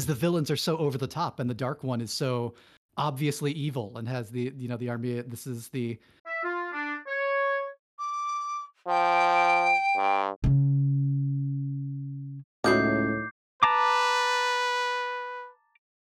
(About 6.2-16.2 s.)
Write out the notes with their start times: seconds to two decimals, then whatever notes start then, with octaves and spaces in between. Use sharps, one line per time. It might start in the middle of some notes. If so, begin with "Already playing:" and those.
6.26 E5
6.44 F4
6.72 D4
7.08 C#5
7.99 D6
8.89 F3 G5
9.96 G2
10.44 C#3 C#4
12.64 C#2 A2 D#3 F#3 E4 D6 G6 C7
13.63 B4 A5 A#5 D6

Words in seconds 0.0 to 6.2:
the villains are so over the top and the dark one is so obviously evil and has the you know the army this is the